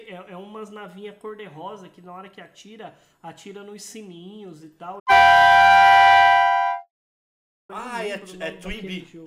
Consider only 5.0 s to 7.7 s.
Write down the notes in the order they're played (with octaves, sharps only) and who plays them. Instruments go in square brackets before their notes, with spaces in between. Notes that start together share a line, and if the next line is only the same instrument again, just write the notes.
[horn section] F5 G5 B5